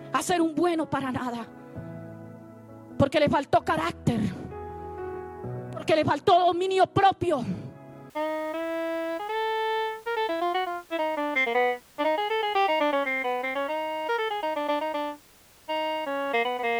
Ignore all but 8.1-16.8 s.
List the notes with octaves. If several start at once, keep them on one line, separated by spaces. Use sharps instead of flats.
D#4
E4
G#4
A4
A#4
A4
E4
F4
F#4
F4
E4
D#4
D4
C4
A#3
B3
D4
D#4
G#4
A4
G#4
G4
D#4
D4
C#4
C4
B3
C4
C#4
D#4
A#4
A4
G#4
D#4
D4
D4
D#4
D4
D#4
C#4
A#3
B3
B3
A#3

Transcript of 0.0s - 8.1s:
a ser un bueno para nada. Porque le faltó carácter, porque le faltó dominio propio,